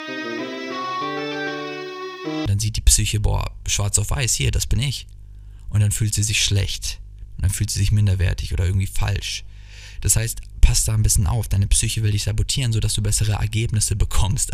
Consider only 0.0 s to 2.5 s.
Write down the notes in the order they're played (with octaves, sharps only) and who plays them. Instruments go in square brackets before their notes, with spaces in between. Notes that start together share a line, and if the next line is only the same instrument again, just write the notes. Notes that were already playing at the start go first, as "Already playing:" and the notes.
Already playing: [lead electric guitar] D#4
[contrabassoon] C3
A#2
[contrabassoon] C3 [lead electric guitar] E4
[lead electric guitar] F#4
[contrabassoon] D3 [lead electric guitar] G4
[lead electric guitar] A4
G4
F#4
[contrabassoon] D#3 [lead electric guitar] E4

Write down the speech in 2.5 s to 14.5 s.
Dann sieht die Psyche, boah, schwarz auf weiß, hier, das bin ich. Und dann fühlt sie sich schlecht. Und dann fühlt sie sich minderwertig oder irgendwie falsch. Das heißt, pass da ein bisschen auf. Deine Psyche will dich sabotieren, sodass du bessere Ergebnisse bekommst.